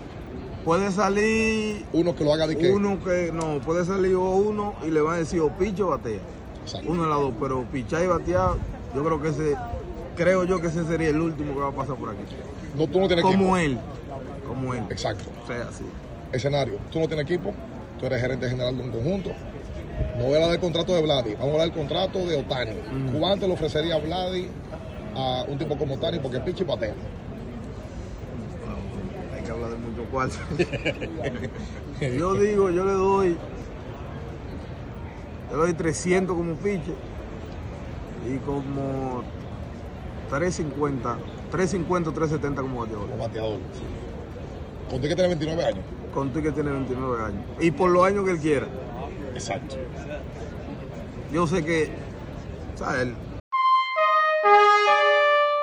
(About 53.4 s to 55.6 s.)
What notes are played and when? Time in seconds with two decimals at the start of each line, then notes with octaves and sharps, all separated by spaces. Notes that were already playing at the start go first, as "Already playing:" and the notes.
53.53 C6
53.97 D#5
54.45 G#4
54.87 D5